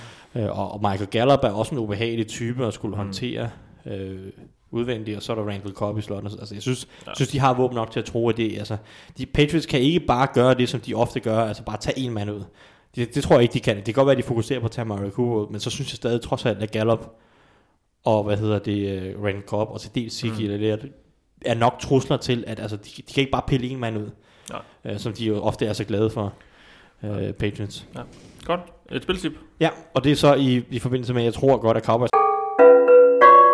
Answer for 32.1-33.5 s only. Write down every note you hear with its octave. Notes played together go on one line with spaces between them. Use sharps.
G#4 A4 G5
C#4 F4 B4 E5
B4
F4 F#4 C#5 D5 C#6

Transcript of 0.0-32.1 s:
Ja. Øh, og, og Michael Gallup er også en ubehagelig type at skulle Mm. håndtere øh, udvendigt, og så er der Randall Cobb i slotten. Altså, jeg synes, Ja. synes, de har våben nok til at tro, at det altså, de Patriots kan ikke bare gøre det, som de ofte gør, altså bare tage en mand ud. Det, det tror jeg ikke, de kan. Det kan godt være, at de fokuserer på at tage Mario Cooper ud, men så synes jeg stadig trods alt, at Gallup og hvad hedder det, uh, Randall Cobb og til dels Ziggy, Mm. det, er nok trusler til, at altså, de, de kan ikke bare pille en mand ud, Nej. uh, som de jo ofte er så glade for, uh, Patriots. Godt. Et spiltip. Ja, og det er så i, i forbindelse med, at jeg tror godt, at Cowboys